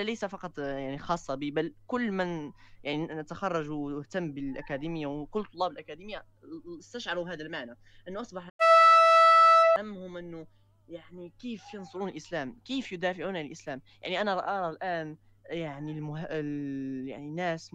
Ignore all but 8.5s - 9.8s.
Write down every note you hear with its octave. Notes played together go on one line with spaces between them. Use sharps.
E5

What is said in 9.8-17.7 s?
همهم أنه يعني كيف ينصرون الإسلام كيف يدافعون عن الإسلام. يعني أنا أرى الآن يعني المه... ال... يعني ناس